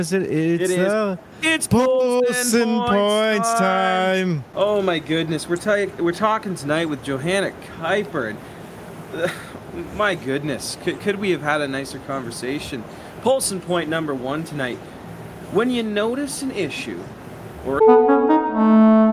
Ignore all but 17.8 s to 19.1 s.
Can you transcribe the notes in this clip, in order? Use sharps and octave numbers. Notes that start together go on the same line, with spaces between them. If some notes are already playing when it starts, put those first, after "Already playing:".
Already playing: A4
B3
C#4
D#4
A3